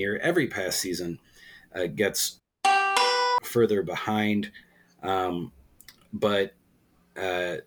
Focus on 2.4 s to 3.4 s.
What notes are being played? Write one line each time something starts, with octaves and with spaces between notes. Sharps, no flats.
G4
B4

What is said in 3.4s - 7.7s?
further behind, um, but uh,